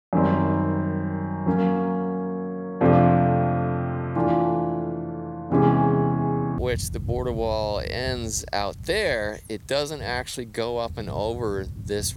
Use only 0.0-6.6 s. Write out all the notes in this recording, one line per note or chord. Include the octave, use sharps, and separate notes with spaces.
F#2 D#3 G3 C4
F#3 A#3 C#4
F2 C3 F3 A3 D4
E3 A3 D4 F4
E2 C3 E3 G#3 C#4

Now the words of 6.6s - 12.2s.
which the border wall ends out there. It doesn't actually go up and over this